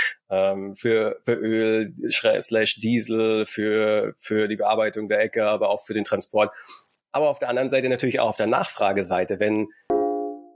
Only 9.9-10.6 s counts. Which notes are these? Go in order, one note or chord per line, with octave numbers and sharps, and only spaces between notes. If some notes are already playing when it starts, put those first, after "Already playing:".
Already playing: D4 F4 G#4 C5 F5